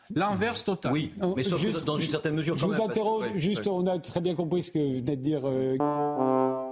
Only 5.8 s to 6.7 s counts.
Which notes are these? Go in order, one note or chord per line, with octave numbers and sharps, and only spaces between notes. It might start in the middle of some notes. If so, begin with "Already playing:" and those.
Already playing: D3
C3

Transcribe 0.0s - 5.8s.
L'inverse total. Oui, mais sauf dans une certaine mesure. Je vous interromps, juste, on a très bien compris ce que venait de dire euh,